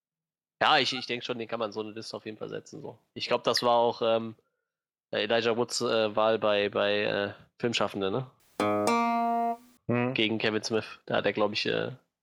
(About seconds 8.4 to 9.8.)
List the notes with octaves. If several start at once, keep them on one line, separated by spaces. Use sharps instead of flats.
G#2
A#3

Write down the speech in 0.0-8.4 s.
Ja, ich, ich denke schon, den kann man so eine Liste auf jeden Fall setzen. So. Ich glaube, das war auch ähm, Elijah Woods äh, Wahl bei, bei äh, Filmschaffende, ne?